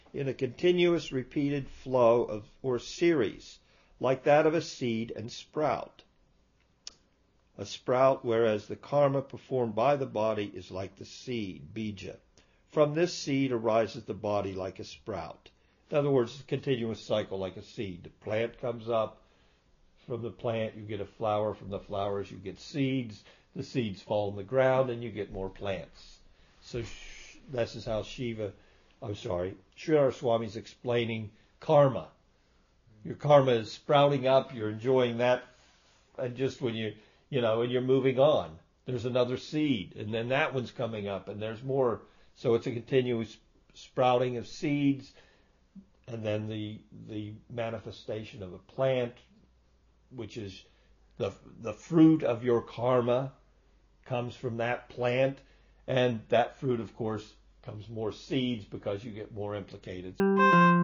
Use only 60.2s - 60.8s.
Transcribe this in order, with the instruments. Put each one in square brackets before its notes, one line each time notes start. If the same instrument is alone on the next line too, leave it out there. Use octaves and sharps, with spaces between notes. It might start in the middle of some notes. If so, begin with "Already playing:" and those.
Already playing: [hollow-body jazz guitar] G3
[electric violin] C5
[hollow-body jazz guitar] F3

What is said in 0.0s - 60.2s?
in a continuous repeated flow of, or series, like that of a seed and sprout. A sprout, whereas the karma performed by the body is like the seed, bija. From this seed arises the body like a sprout. In other words, it's a continuous cycle like a seed. The plant comes up. From the plant, you get a flower. From the flowers, you get seeds. The seeds fall in the ground, and you get more plants. So this is how Shiva I'm sorry, Sridhar Swami is explaining karma. Your karma is sprouting up, you're enjoying that, and just when you, you know, and you're moving on, there's another seed, and then that one's coming up, and there's more. So it's a continuous sprouting of seeds, and then the the manifestation of a plant, which is the the fruit of your karma, comes from that plant, and that fruit, of course, comes more seeds because you get more implicated.